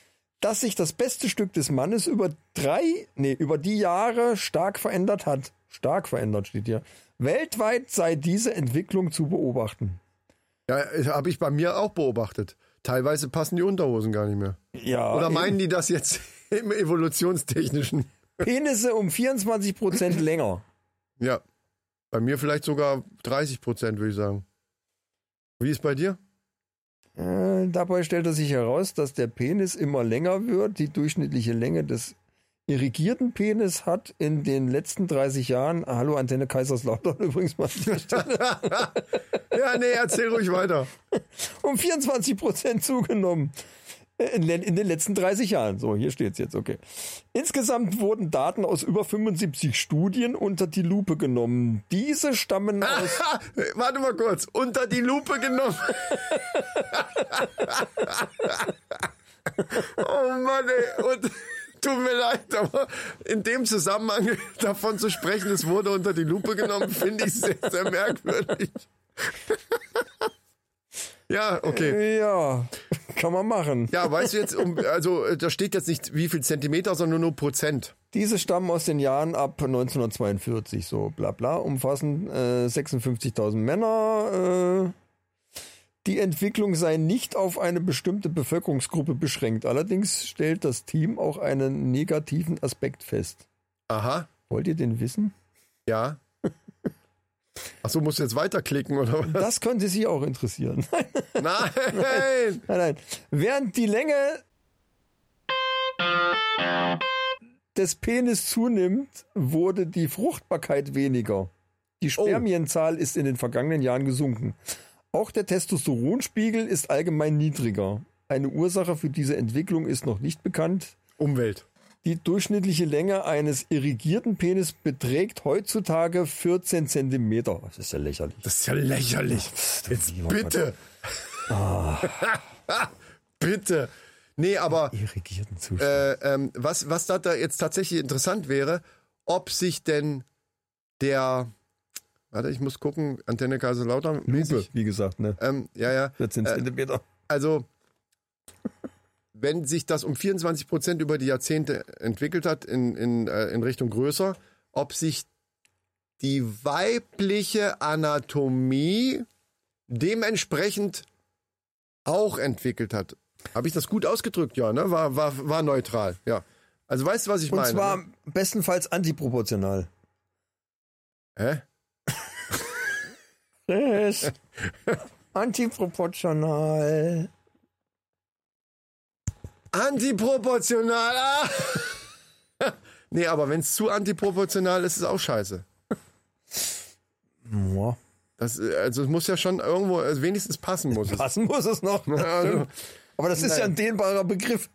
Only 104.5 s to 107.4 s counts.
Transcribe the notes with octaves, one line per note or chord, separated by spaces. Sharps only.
C5
F3
A4
F2
C5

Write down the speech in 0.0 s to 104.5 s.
dass sich das beste Stück des Mannes über drei, nee, über die Jahre stark verändert hat. Stark verändert steht hier. Weltweit sei diese Entwicklung zu beobachten. Ja, habe ich bei mir auch beobachtet. Teilweise passen die Unterhosen gar nicht mehr. Ja. Oder eben. meinen die das jetzt im evolutionstechnischen? Penisse um 24 Prozent länger. Ja. Bei mir vielleicht sogar 30 Prozent, würde ich sagen. Wie ist bei dir? Äh, dabei stellte sich heraus, dass der Penis immer länger wird. Die durchschnittliche Länge des irrigierten Penis hat in den letzten 30 Jahren, hallo Antenne Kaiserslautern übrigens mal Ja, nee, erzähl ruhig weiter. um 24 Prozent zugenommen. Äh, In, den- in den letzten 30 Jahren. So, hier steht's jetzt, okay. Insgesamt wurden Daten aus über 75 Studien unter die Lupe genommen. Diese stammen aus warte mal kurz. Unter die Lupe genommen. oh Mann, ey. Und tut mir leid, aber in dem Zusammenhang davon zu sprechen, es wurde unter die Lupe genommen, finde ich sehr, sehr merkwürdig. ja, okay. Ja, kann man machen. Ja, weißt du jetzt, um, also äh, da steht jetzt nicht wie viel Zentimeter, sondern nur Prozent. Diese stammen aus den Jahren ab 1942, so bla bla, umfassen äh, 56.000 Männer. Äh, die Entwicklung sei nicht auf eine bestimmte Bevölkerungsgruppe beschränkt. Allerdings stellt das Team auch einen negativen Aspekt fest. Aha, Wollt ihr den wissen? ja. Ach so, musst du jetzt weiterklicken oder was? Das könnte Sie auch interessieren. Nein! Nein, nein. Während die Länge